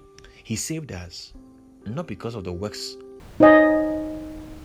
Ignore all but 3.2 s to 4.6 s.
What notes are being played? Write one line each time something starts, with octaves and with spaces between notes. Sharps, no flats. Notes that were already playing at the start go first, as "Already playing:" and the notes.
D#4 C5 C#5 D#5 G#5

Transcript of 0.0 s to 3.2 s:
He saved us not because of the works